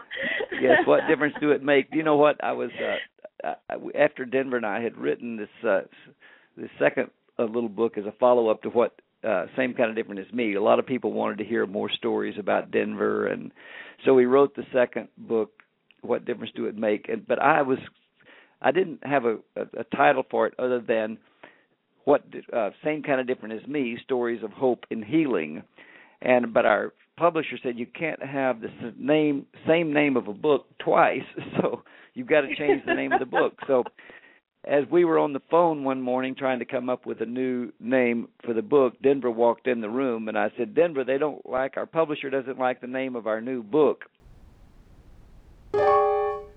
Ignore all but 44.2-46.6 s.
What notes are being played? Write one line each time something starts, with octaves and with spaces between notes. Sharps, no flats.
G#4 D5 G5 C#6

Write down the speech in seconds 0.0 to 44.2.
yes. What difference do it make? You know what? I was uh, after Denver and I had written this uh, this second uh, little book as a follow up to what uh, same kind of different as me. A lot of people wanted to hear more stories about Denver, and so we wrote the second book. What difference do it make? And but I was, I didn't have a, a, a title for it other than what uh, same kind of different as me stories of hope and healing. And but our publisher said you can't have the name same name of a book twice so you've got to change the name of the book. So as we were on the phone one morning trying to come up with a new name for the book denver walked in the room and i said denver they don't like our publisher doesn't like the name of our new book.